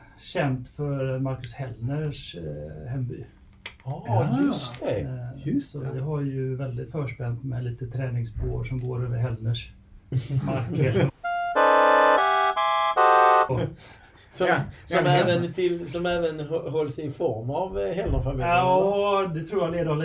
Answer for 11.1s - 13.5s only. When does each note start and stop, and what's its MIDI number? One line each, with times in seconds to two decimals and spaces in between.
11.24 11.52 77
11.56 12.16 61
11.56 12.16 63
11.56 12.16 69
11.56 12.16 71
11.56 12.16 72
11.56 12.16 74
12.17 12.50 67
12.17 12.50 76
12.17 12.50 78
12.17 12.50 80
12.57 12.91 76
12.57 12.91 80
12.57 12.91 84
12.57 12.91 86
12.97 13.42 66
12.97 13.42 67
12.97 13.42 69
12.97 13.42 72
12.97 13.42 75
12.97 13.42 78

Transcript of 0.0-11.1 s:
känt för Marcus Hellners eh, hemby. Ja, Ja. just det. Eh, Just så det. jag har ju väldigt förspänt med lite träningsspår som går över Hellners marker.